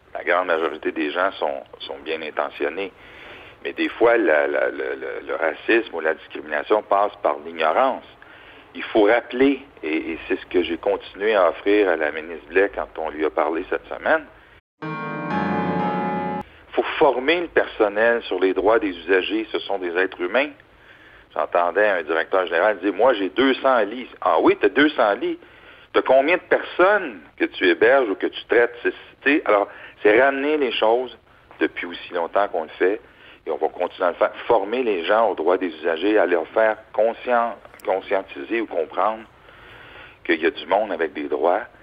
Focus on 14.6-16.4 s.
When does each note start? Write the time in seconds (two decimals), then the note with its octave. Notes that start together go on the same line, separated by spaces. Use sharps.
14.82 D3 D#3 F3 G#3 B3
15.30 F#2
15.80 F#2